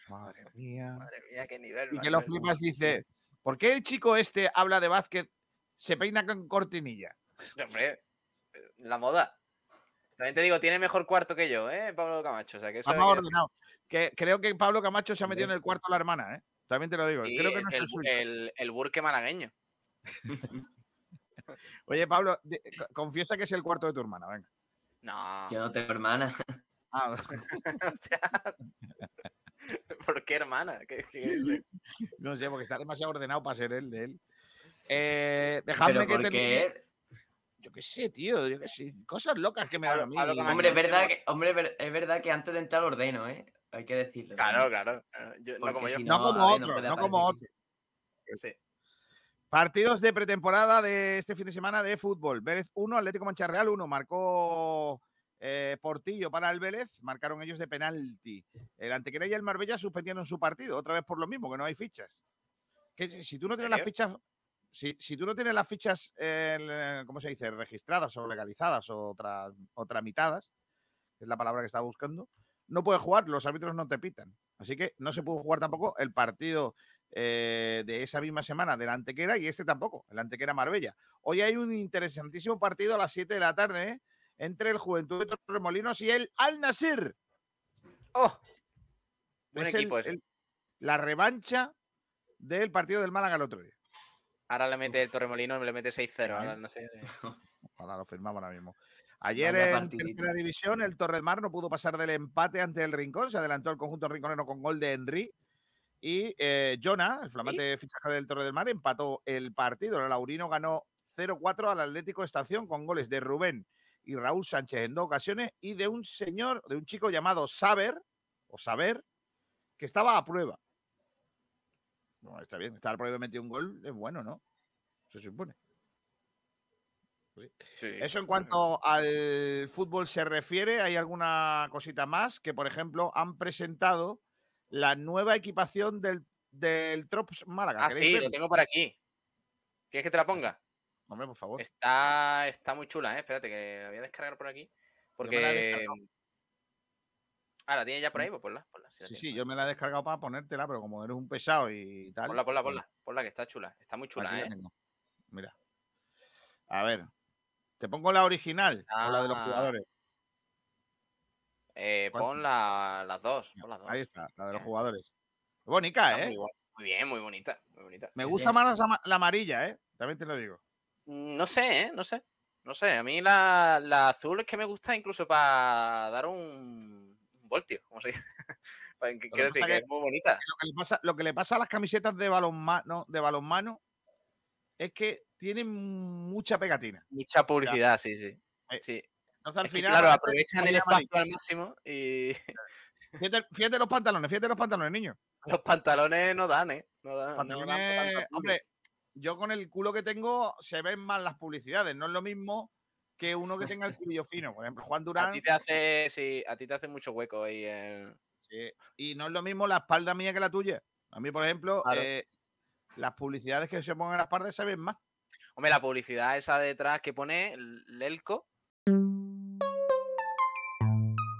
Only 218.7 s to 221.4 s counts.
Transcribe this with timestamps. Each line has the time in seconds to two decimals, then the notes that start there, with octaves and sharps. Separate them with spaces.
218.87 G3
219.61 C#5
219.89 C5
220.18 A5
220.38 C6
220.56 D7
220.81 A2
221.18 D#6